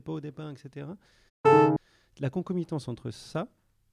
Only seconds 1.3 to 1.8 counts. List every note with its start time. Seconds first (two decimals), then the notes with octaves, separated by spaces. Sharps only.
1.45 C#3 A4
1.52 D#3